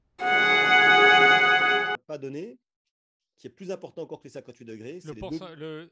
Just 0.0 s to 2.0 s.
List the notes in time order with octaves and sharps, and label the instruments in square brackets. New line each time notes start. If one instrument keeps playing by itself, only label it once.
[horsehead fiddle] G#4 F#5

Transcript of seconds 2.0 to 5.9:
pas donné qui est plus important encore que les 58 degrés. c'est deux-